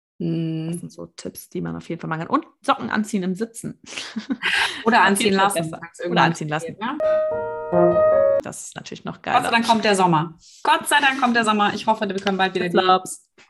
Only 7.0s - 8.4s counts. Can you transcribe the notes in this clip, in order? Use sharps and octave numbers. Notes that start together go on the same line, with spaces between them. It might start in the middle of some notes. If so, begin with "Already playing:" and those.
Already playing: D#5
A#4
F3 D#5
D#5
C#5